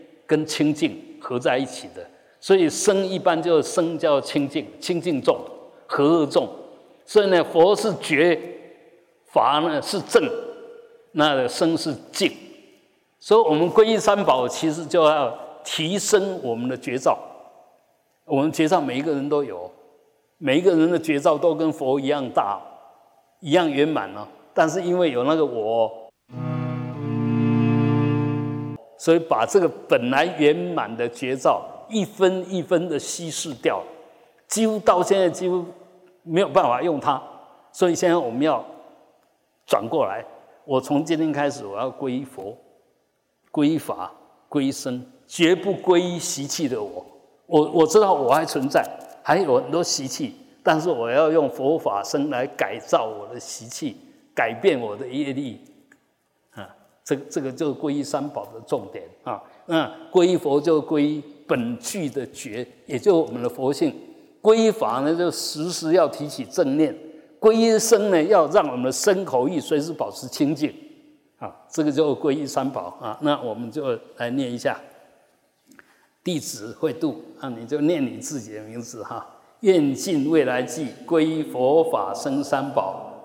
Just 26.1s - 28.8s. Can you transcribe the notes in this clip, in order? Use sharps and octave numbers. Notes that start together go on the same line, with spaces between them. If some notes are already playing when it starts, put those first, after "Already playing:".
B2 D#3
A#2 D3 A#3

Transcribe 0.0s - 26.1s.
跟清净合在一起的。所以生一般就生叫清净，清净重，和合重。所以呢，佛是觉，法呢是正，那个生是净。所以我们皈依三宝，其实就要。提升我们的绝招，我们绝招每一个人都有，每一个人的绝招都跟佛一样大，一样圆满了。但是因为有那个我，